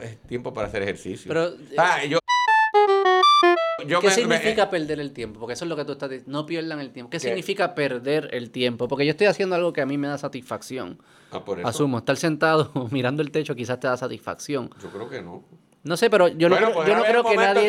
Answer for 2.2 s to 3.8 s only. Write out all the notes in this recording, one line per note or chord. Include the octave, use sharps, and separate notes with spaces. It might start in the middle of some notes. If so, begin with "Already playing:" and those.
B5
A5
G#4
G4
F#4
D6
F4
E5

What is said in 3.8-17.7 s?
¿qué significa perder el tiempo? Porque eso es lo que tú estás diciendo. No pierdan el tiempo. ¿Qué, significa perder el tiempo? Porque yo estoy haciendo algo que a mí me da satisfacción. Ah, por eso. Asumo, estar sentado mirando el techo quizás te da satisfacción. Yo creo que no. No sé, pero yo no, creo- yo no creo que nadie...